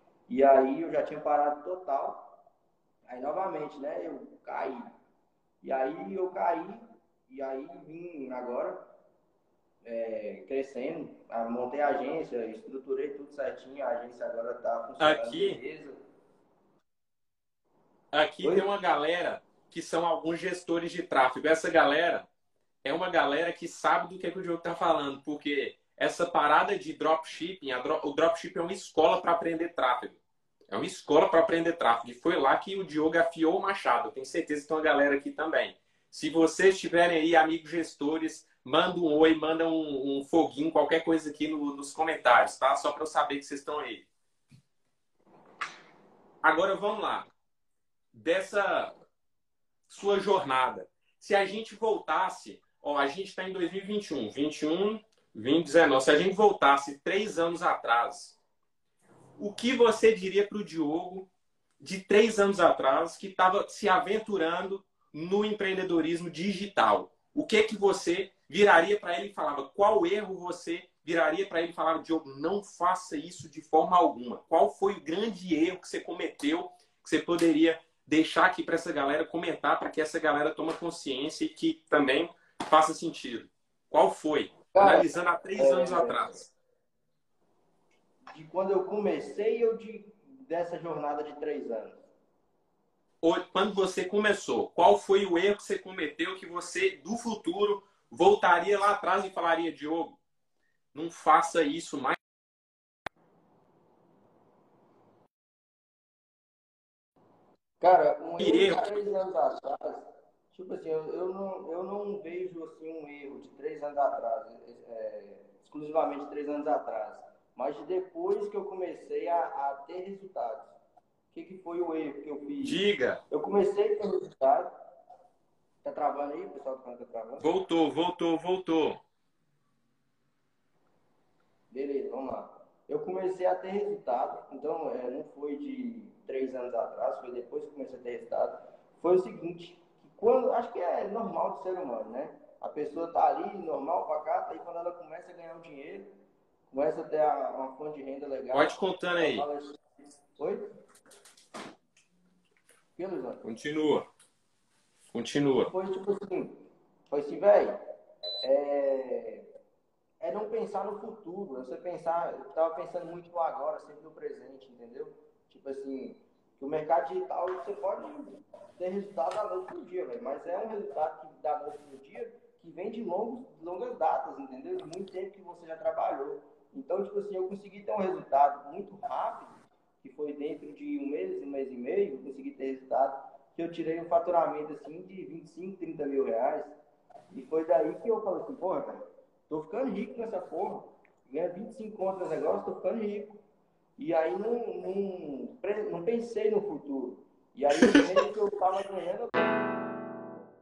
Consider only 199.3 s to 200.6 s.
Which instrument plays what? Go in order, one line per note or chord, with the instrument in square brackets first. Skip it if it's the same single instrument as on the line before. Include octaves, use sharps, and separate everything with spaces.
[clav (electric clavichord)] B2 E3 G3 A3 B3 G#4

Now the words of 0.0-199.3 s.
E aí eu já tinha parado total. Aí novamente, né, eu caí. E aí eu caí, e aí vim agora é, crescendo. Montei a agência, estruturei tudo certinho, a agência agora está funcionando. Aqui, beleza. aqui Oi? tem uma galera que são alguns gestores de tráfego. Essa galera é uma galera que sabe do que, é que o Diogo está falando, porque essa parada de dropshipping, o dropshipping é uma escola para aprender tráfego. É uma escola para aprender tráfego. E foi lá que o Diogo afiou o machado. Eu tenho certeza que tem uma galera aqui também. Se vocês tiverem aí amigos gestores, manda um oi, manda um, um foguinho, qualquer coisa aqui no, nos comentários, tá? Só para eu saber que vocês estão aí. Agora vamos lá. Dessa sua jornada. Se a gente voltasse, ó, a gente está em 2021, 21, 2019. Se a gente voltasse três anos atrás, o que você diria para o Diogo de três anos atrás que estava se aventurando no empreendedorismo digital? O que que você viraria para ele e falava? Qual erro você viraria para ele e falava, Diogo, não faça isso de forma alguma? Qual foi o grande erro que você cometeu que você poderia deixar aqui para essa galera comentar, para que essa galera tome consciência e que também faça sentido. Qual foi? Analisando há três é, anos atrás. De quando eu comecei ou de, dessa jornada de três anos? Ou quando você começou, qual foi o erro que você cometeu que você, do futuro, voltaria lá atrás e falaria, Diogo, não faça isso mais Cara, um erro de três anos atrás, tipo assim, eu, eu, não, eu não vejo assim, um erro de três anos atrás, é, exclusivamente três anos atrás, mas depois que eu comecei a, a ter resultados. O que, que foi o erro que eu fiz? Diga! Eu comecei a ter resultado. Tá travando aí, pessoal tá travando? Voltou, voltou, voltou. Beleza, vamos lá. Eu comecei a ter resultado, então é, não foi de três anos atrás, foi depois que comecei a ter resultado, foi o seguinte, que quando, acho que é normal do ser humano, né? A pessoa tá ali, normal cá, aí quando ela começa a ganhar um dinheiro, começa a ter uma fonte de renda legal. Pode contando aí. Assim, Oi? Que, Continua. Continua. Foi tipo assim, foi assim, velho, é, é não pensar no futuro, é você pensar, eu tava pensando muito no agora, sempre no presente, entendeu? Tipo assim, que o mercado digital você pode ter resultado da noite pro dia. Mas é um resultado que da noite pro dia que vem de longos, longas datas, entendeu? De muito tempo que você já trabalhou. Então, tipo assim, eu consegui ter um resultado muito rápido, que foi dentro de um mês, um mês e meio, eu consegui ter resultado que eu tirei um faturamento assim de 25, 30 mil reais. E foi daí que eu falei assim, porra, cara, tô ficando rico nessa porra. Ganha 25 contas negócio, tô ficando rico. E aí não, não, não pensei no futuro. E aí, que eu tava ganhando.